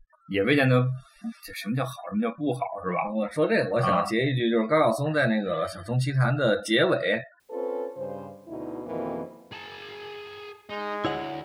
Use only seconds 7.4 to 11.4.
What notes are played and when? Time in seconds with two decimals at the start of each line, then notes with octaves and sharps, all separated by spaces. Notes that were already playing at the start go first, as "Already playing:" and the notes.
7.50 C4 C#4 F4 A4 B4
7.96 G2 C#3 C5
8.48 D2 B2 D#4 E4
8.86 F2 B2 D#3 E3 A#3 C4
9.52 G#4 A5
10.70 G#3 D#4
11.05 D2 E4 C#5 F#5